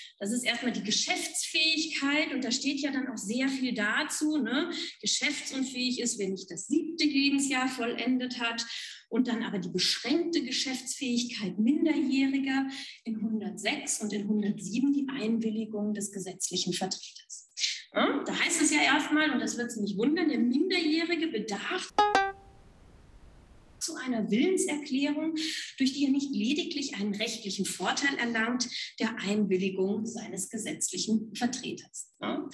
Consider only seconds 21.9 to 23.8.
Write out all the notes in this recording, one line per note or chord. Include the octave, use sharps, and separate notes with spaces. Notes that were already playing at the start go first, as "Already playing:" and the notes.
G#4
G4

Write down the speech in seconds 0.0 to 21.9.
Das ist erstmal die Geschäftsfähigkeit und da steht ja dann auch sehr viel dazu. Ne? Geschäftsunfähig ist, wenn nicht das siebte Lebensjahr vollendet hat und dann aber die beschränkte Geschäftsfähigkeit Minderjähriger in 106 und in 107 die Einwilligung des gesetzlichen Vertreters. Ja, da heißt es ja erstmal, und das wird Sie nicht wundern, der Minderjährige bedarf